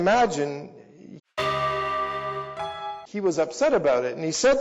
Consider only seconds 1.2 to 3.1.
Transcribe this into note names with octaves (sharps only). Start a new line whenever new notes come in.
C#2 G4 D#5
E5 G#5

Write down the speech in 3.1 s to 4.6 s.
he was upset about it. And he said